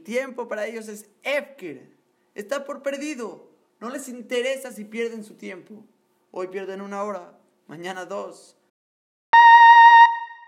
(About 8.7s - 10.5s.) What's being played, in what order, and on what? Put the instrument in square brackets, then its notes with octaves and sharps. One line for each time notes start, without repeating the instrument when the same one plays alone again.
[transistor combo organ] A#5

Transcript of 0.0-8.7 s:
tiempo para ellos es Efker, está por perdido, no les interesa si pierden su tiempo. Hoy pierden una hora, mañana dos,